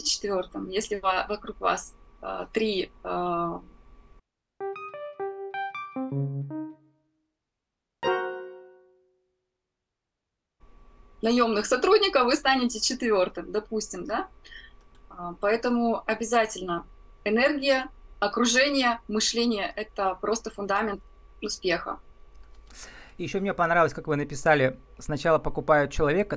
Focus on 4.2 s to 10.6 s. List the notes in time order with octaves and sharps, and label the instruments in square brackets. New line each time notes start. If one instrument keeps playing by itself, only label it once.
[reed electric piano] G4
D#6
D5
G4
G5
D6
C4
C#3
D#4
[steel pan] F#4 A#4 C5 A#5